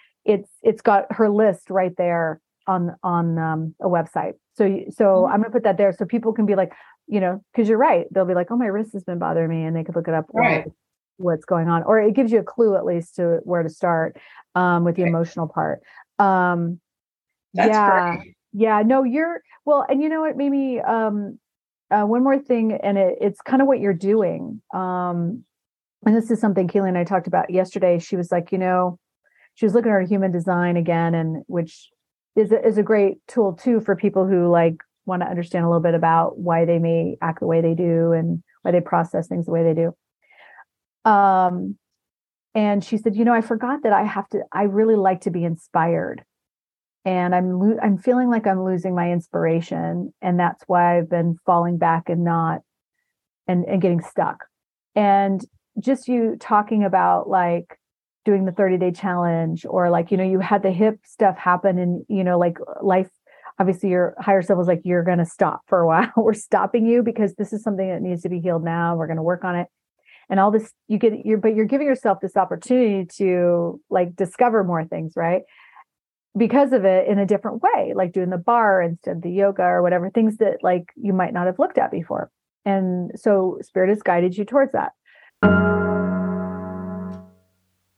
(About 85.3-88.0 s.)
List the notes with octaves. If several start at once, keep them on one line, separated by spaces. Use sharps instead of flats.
F#2 G#3 G#4 F6